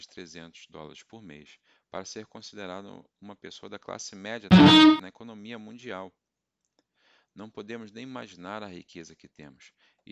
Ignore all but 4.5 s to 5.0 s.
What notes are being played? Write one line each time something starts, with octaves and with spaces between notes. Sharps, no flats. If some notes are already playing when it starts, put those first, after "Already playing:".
F#3
D3
D#4